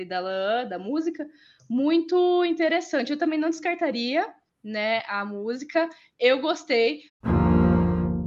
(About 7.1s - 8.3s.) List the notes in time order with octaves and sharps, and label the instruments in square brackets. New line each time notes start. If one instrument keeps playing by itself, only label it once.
[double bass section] G1 D#2 F3 A#3